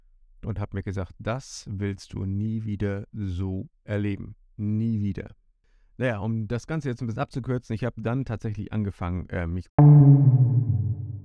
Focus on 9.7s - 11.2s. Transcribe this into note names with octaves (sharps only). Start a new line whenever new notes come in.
D3
C#3
B2
A#2
G2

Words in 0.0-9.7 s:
und habe mir gesagt, das willst du nie wieder so erleben. Nie wieder. Naja, um das Ganze jetzt ein bisschen abzukürzen, ich habe dann tatsächlich angefangen, äh, mich